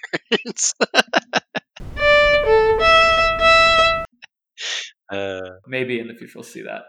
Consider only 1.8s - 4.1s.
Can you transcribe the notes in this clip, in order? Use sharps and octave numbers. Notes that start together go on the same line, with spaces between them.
D5
A4
E5
E5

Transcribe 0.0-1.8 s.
turns.